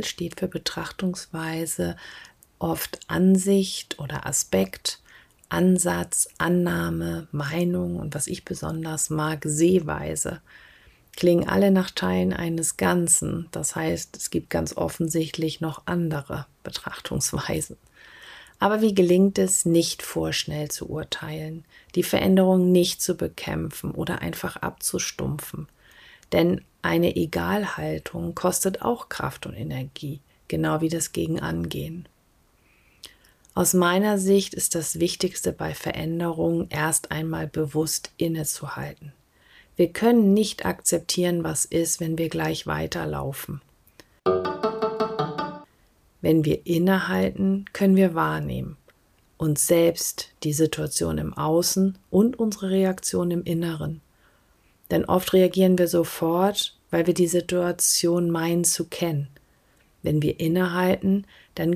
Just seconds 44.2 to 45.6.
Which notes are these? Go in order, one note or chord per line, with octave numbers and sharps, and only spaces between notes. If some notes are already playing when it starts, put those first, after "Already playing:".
F#2
D4
A3
A3
A3
D3
D4